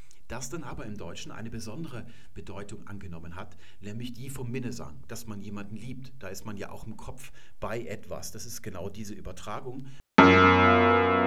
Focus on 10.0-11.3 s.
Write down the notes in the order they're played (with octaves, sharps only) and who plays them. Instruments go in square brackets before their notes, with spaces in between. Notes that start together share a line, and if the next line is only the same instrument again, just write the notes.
[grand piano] F#2 [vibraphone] F4
[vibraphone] B3
F5
B4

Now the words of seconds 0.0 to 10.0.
das dann aber im Deutschen eine besondere Bedeutung angenommen hat, nämlich die vom Minnesang, dass man jemanden liebt. Da ist man ja auch im Kopf bei etwas. Das ist genau diese Übertragung.